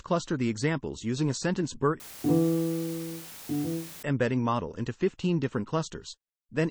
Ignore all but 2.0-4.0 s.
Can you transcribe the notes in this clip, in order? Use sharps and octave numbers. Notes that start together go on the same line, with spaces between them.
D3
E3
D3
E3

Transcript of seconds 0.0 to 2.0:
cluster the examples using a sentence BERT